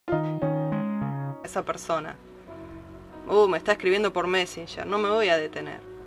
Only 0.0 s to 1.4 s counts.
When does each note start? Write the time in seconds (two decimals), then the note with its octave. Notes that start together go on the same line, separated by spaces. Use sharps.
0.08 F4
0.12 D#3 D#4
0.42 D#3 C#4
0.72 G#3
1.02 C#3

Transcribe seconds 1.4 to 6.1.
esa persona. Uh, me está escribiendo por Messenger, no me voy a detener.